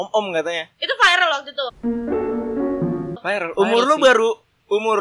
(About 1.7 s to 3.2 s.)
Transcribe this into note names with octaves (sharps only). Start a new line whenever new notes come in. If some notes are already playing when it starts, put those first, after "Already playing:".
A#3
D4 F#4 A4
A#3
C#4 F#4
F3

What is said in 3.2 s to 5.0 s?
Viral Umur lu sih. baru Umur